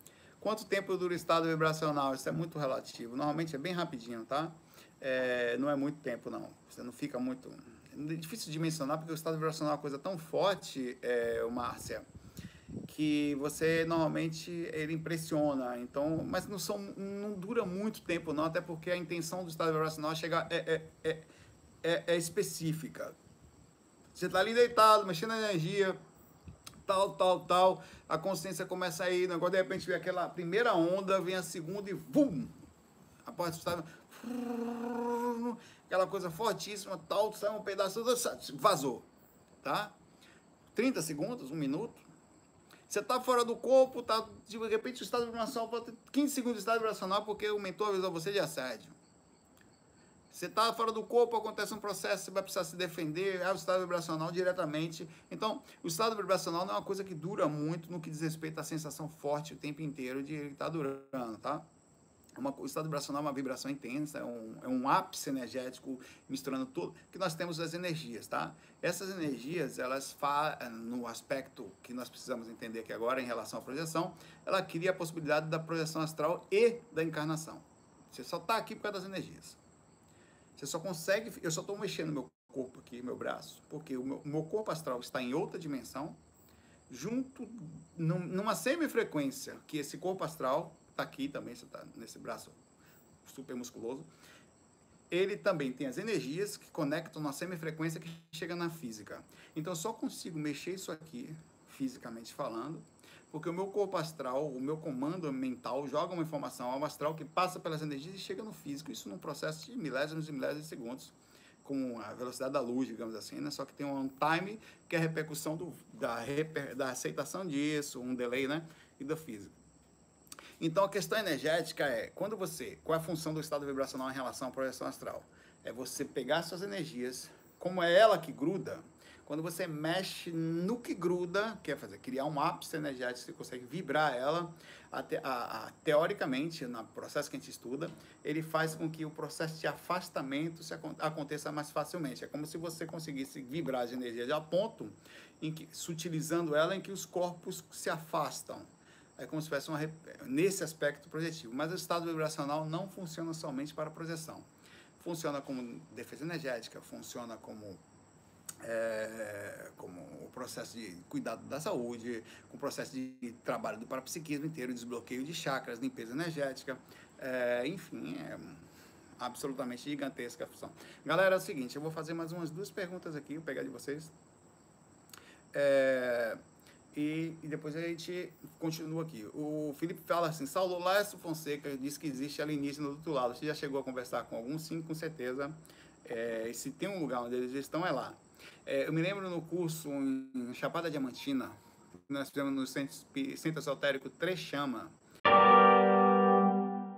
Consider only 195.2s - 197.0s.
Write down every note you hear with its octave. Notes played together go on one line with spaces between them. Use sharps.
G3 B3 G4 A#4 D5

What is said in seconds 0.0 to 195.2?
Quanto tempo dura o estado vibracional? Isso é muito relativo. Normalmente é bem rapidinho, tá? É, não é muito tempo, não. Você não fica muito. É difícil de mencionar porque o estado vibracional é uma coisa tão forte, é, Márcia, que você normalmente ele impressiona. Então, mas não, são, não dura muito tempo, não, até porque a intenção do estado vibracional é chegar é, é, é, é, é específica. Você está ali deitado, mexendo na energia, tal, tal, tal. A consciência começa a ir, agora de repente vem aquela primeira onda, vem a segunda e vum! A porta estava aquela coisa fortíssima, tal, sai um pedaço, vazou, tá? 30 segundos, um minuto. Você está fora do corpo, tá, de repente o estado vibracional pode ter 15 segundos de estado vibracional porque o mentor avisou você de assédio. Você está fora do corpo, acontece um processo, você vai precisar se defender, é o estado vibracional diretamente. Então, o estado vibracional não é uma coisa que dura muito no que diz respeito à sensação forte o tempo inteiro de ele estar tá durando, tá? Uma, o estado vibracional é uma vibração intensa, é um, é um ápice energético misturando tudo, que nós temos as energias, tá? Essas energias, elas no aspecto que nós precisamos entender aqui agora em relação à projeção, ela cria a possibilidade da projeção astral e da encarnação. Você só está aqui por causa das energias. Você só consegue, eu só estou mexendo meu corpo aqui, meu braço, porque o meu, meu corpo astral está em outra dimensão, junto num, numa semifrequência que esse corpo astral está aqui também, você está nesse braço super musculoso. Ele também tem as energias que conectam na semifrequência que chega na física. Então eu só consigo mexer isso aqui, fisicamente falando, porque o meu corpo astral, o meu comando mental joga uma informação ao astral que passa pelas energias e chega no físico, isso num processo de milésimos e milésimos de segundos, com a velocidade da luz, digamos assim, né? Só que tem um time que é a repercussão do, da, da aceitação disso, um delay, né? E da física. Então a questão energética é quando você, qual é a função do estado vibracional em relação à projeção astral? É você pegar suas energias, como é ela que gruda, quando você mexe no que gruda, quer fazer, criar um ápice energético, você consegue vibrar ela, até, a, a, teoricamente, no processo que a gente estuda, ele faz com que o processo de afastamento se, aconteça mais facilmente. É como se você conseguisse vibrar as energias a ponto, em que, sutilizando ela, em que os corpos se afastam é como se fosse uma, nesse aspecto projetivo. Mas o estado vibracional não funciona somente para projeção. Funciona como defesa energética, funciona como é, como o processo de cuidado da saúde, o processo de trabalho do parapsiquismo inteiro, desbloqueio de chakras, limpeza energética, é, enfim, é absolutamente gigantesca a função. Galera, é o seguinte, eu vou fazer mais umas duas perguntas aqui, vou pegar de vocês. É, e, e, depois a gente continua aqui. O Felipe fala assim: Saulo Lécio Fonseca diz que existe alienígena do outro lado. Você já chegou a conversar com alguns? Sim, com certeza. É, e se tem um lugar onde eles estão, é lá. É, eu me lembro no curso em Chapada Diamantina, nós fizemos no Centro, Centro Esotérico Trechama.